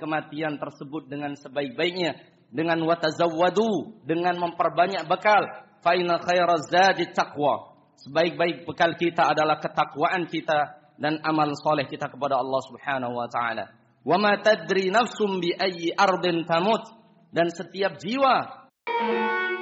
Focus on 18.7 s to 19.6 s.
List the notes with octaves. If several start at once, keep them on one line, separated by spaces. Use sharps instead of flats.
A#4
A3
F#4